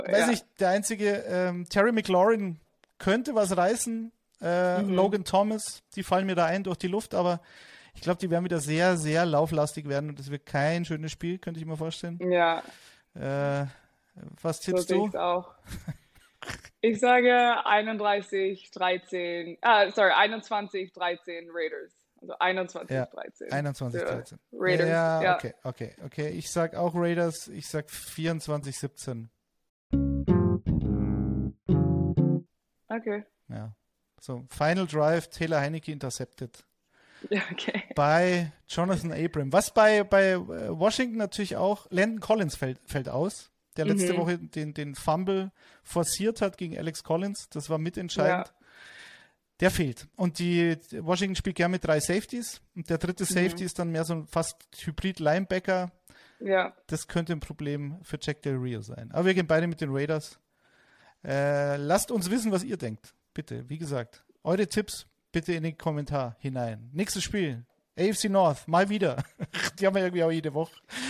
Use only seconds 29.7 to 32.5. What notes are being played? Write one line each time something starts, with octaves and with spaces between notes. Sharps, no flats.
C#2 C#4
F#2 A2 F3 G3
F1 A#1 D#2
C2 G#2
F2 C#3 E3 F#3
D3 F3 C4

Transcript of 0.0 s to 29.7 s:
Weiß ja. ich, der einzige, ähm, Terry McLaurin könnte was reißen äh, mhm. Logan Thomas, die fallen mir da ein durch die Luft, aber ich glaube, die werden wieder sehr, sehr lauflastig werden und das wird kein schönes Spiel, könnte ich mir vorstellen. Ja. Äh, was tippst so du? auch. Ich sage 31, 13, ah, sorry, 21, 13 Raiders. Also 21, ja, 13. 21, 13. Raiders. Ja, ja, okay, okay, okay. Ich sag auch Raiders, ich sag 24, 17.